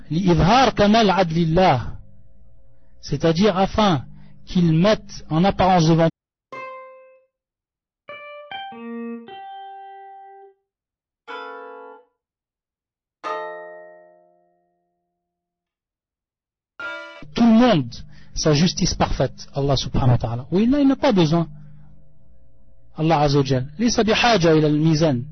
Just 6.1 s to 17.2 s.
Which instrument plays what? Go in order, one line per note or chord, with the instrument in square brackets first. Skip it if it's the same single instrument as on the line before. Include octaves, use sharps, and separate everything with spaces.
[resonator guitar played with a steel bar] C5
[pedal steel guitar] D5
G5
A#3
G4
[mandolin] A#3 C#4 A4 B4
[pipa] F3 A4 D#5
[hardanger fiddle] E4 D5 [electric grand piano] F6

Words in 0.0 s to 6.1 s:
l'idhar kamal adlillah, c'est-à-dire afin qu'il mette en apparence devant